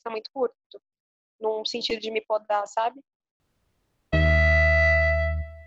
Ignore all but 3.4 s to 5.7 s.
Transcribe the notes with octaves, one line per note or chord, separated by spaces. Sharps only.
D#2 E5